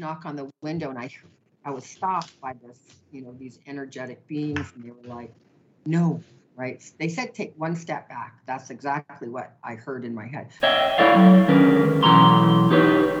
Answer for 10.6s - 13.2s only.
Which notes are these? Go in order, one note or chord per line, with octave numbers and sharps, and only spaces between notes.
C#5 D#5 E5 G5
G#3 E4 A4 C#5 D5 F5
F#3
D3 D#3 G#3 C#4 A#4 B4
B1 E3 F3 A4 A#5 C6
D#4 G4 B4 C#5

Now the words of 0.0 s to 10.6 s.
knock on the window and I, I was stopped by this, you know, these energetic beings. And they were like, no, right? They said take one step back. That's exactly what I heard in my head.